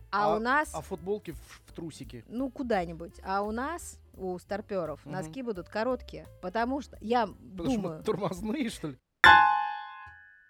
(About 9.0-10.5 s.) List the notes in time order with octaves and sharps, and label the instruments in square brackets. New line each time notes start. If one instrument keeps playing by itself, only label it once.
[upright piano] G#5 A5 C6 F#6 G#6 A6